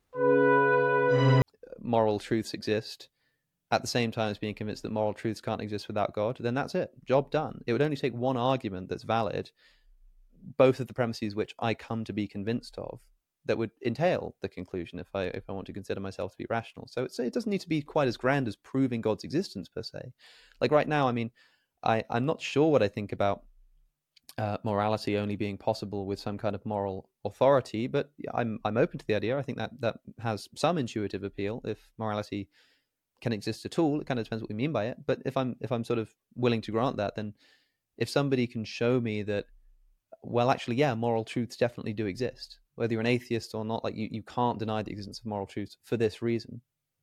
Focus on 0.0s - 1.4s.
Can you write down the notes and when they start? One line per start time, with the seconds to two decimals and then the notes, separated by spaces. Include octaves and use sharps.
0.16 C#3 B4
1.07 C3 B5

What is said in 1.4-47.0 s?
moral truths exist at the same time as being convinced that moral truths can't exist without God, then that's it. Job done. It would only take one argument that's valid, both of the premises which I come to be convinced of, that would entail the conclusion if I if I want to consider myself to be rational. So it doesn't need to be quite as grand as proving God's existence per se. Like right now, I mean, I, I'm not sure what I think about uh, morality only being possible with some kind of moral authority, but I'm I'm open to the idea. I think that that has some intuitive appeal. If morality can exist at all, it kind of depends what we mean by it. But if I'm if I'm sort of willing to grant that, then if somebody can show me that, well, actually, yeah, moral truths definitely do exist, whether you're an atheist or not, like you, you can't deny the existence of moral truths for this reason,